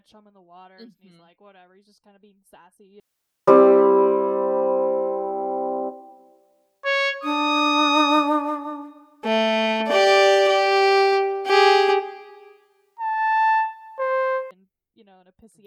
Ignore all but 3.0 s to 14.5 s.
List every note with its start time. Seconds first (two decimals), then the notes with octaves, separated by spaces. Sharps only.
3.47 G3 C4 E4
6.85 C#5
7.24 D4 D#6
9.24 A3
9.88 G4 D5
10.48 G4
11.46 G4 G#4
13.00 A5
14.00 C5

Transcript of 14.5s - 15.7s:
and you know in a pissy